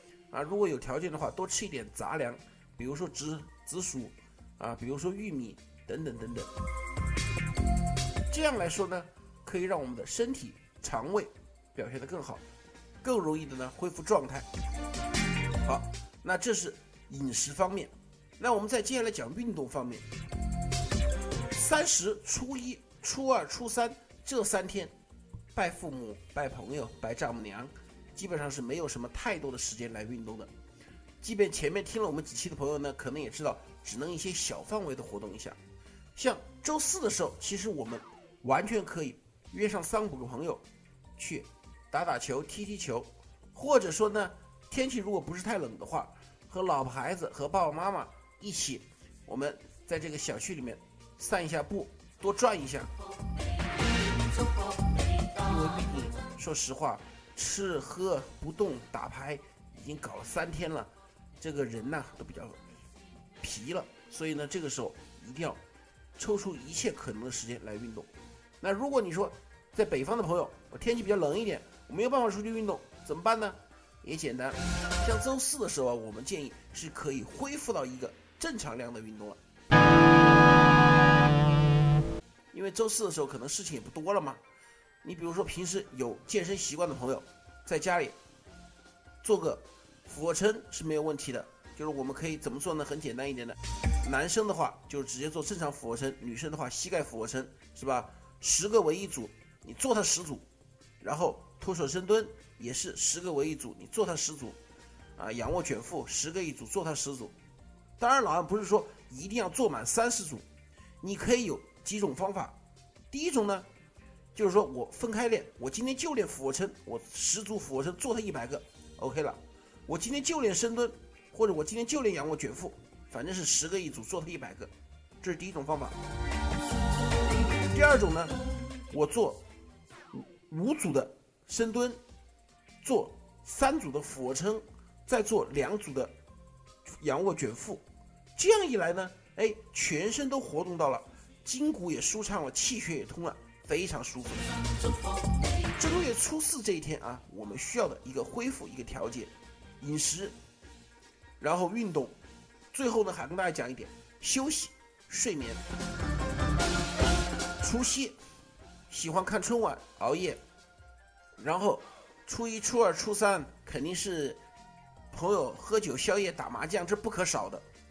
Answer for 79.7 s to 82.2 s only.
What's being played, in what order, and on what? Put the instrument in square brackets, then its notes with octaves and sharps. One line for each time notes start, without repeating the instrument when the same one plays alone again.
[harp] A1 [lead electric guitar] D3 [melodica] B3 G#5